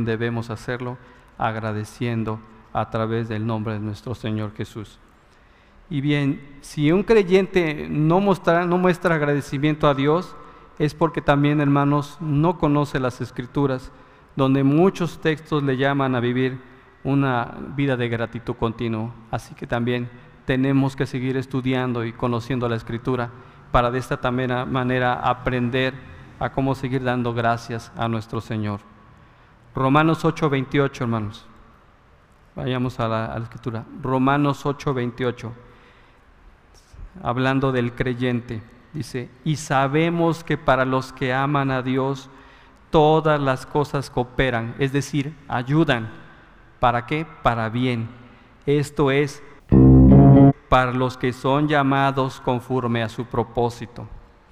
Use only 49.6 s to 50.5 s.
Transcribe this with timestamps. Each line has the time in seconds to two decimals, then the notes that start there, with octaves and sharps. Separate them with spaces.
49.72 C2
50.11 C#3
50.36 C#3